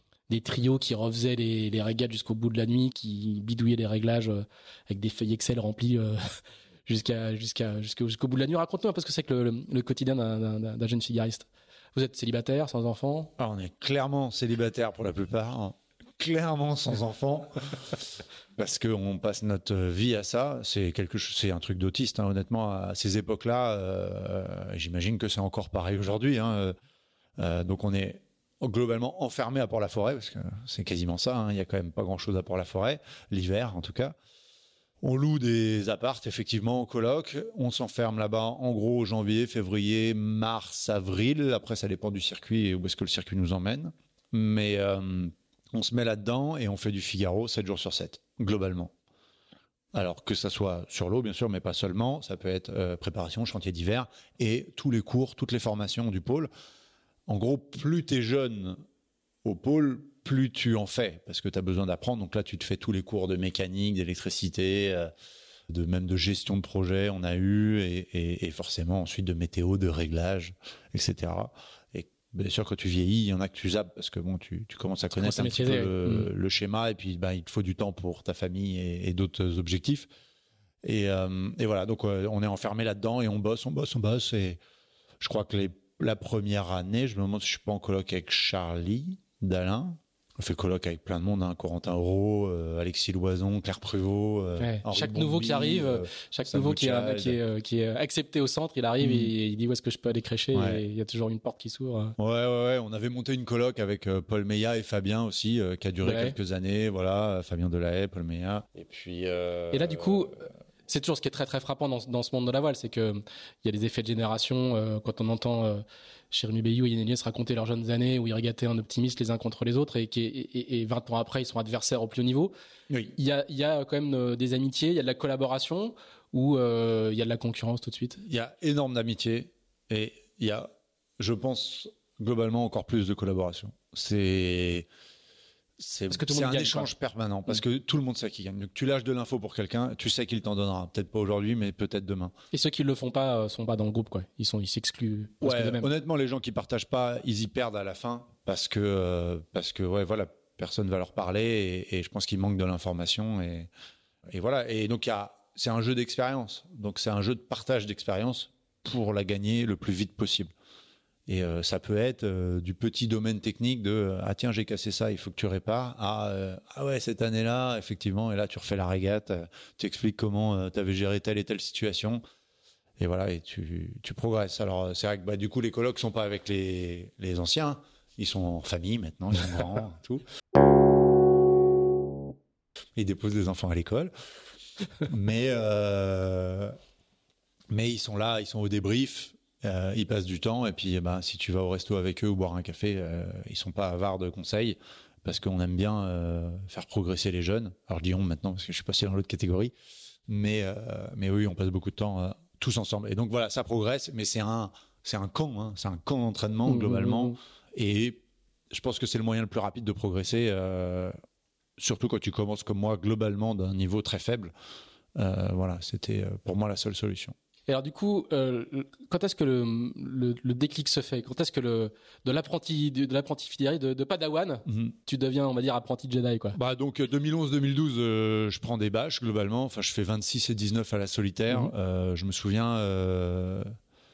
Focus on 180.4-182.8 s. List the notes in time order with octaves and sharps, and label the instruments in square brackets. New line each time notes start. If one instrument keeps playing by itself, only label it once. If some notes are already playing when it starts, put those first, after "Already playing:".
[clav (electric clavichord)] C#2 [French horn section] F#4